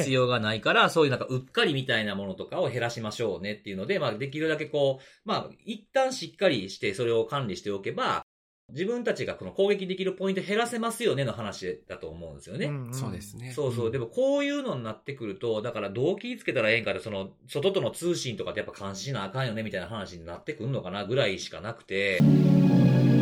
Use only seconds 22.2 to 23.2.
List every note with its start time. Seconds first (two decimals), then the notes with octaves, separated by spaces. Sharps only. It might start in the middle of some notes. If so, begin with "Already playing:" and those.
Already playing: D3 F#3 A3 C#4
22.57 C3 F3 A#3 D4 G#5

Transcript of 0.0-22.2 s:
必要がないから、そういうなんかうっかりみたいなものとかを減らしましょうねっていうので、まあできるだけこう、まあ一旦しっかりしてそれを管理しておけば、自分たちがこの攻撃できるポイント減らせますよねの話だと思うんですよね。んんそうですね。そうそう。んでもこういうのになってくると、だから動機つけたらええんかで、その、外との通信とかってやっぱ監視しなあかんよねみたいな話になってくんのかなぐらいしかなくて。